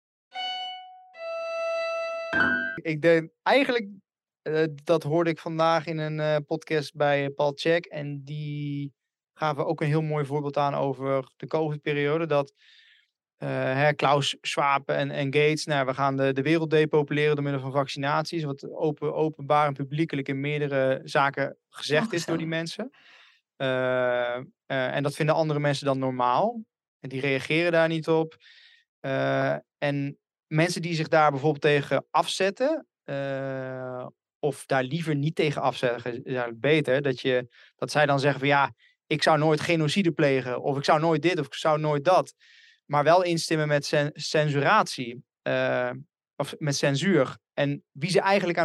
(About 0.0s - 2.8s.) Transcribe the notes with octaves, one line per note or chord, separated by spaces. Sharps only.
F#5
E5
G6
F#6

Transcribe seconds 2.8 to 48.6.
ik denk eigenlijk, eh, dat hoorde ik vandaag in een eh, podcast bij Paul Check. En die gaven ook een heel mooi voorbeeld aan over de COVID-periode. Dat eh, hè, Klaus Schwab en, en Gates, nou, we gaan de, de wereld depopuleren door middel van vaccinaties. Wat open, openbaar en publiekelijk in meerdere zaken gezegd is door die mensen. Eh, eh, en dat vinden andere mensen dan normaal. En die reageren daar niet op. Eh, en mensen die zich daar bijvoorbeeld tegen afzetten, eh, of daar liever niet tegen afzetten, is eigenlijk beter. Dat, je, dat zij dan zeggen van ja, ik zou nooit genocide plegen, of ik zou nooit dit, of ik zou nooit dat. Maar wel instemmen met cen- censuratie, eh, of met censuur. En wie ze eigenlijk aan